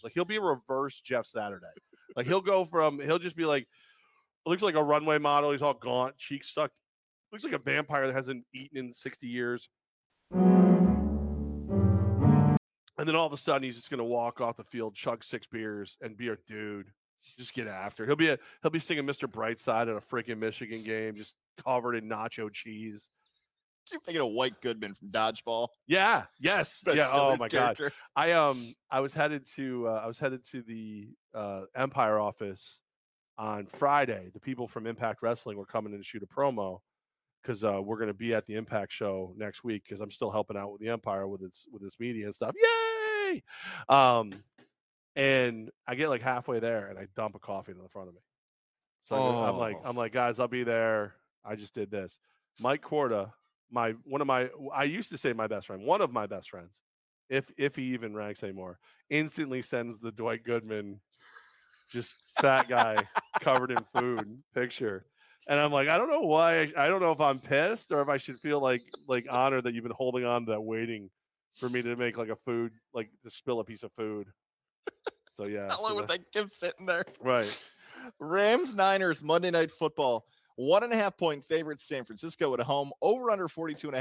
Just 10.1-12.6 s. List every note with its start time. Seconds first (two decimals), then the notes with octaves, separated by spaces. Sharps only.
10.33 F3 F#3 G#3 B3
10.90 D2
11.69 F#2 A2 G3
12.17 G#2 D3 F#3 G#3 A#3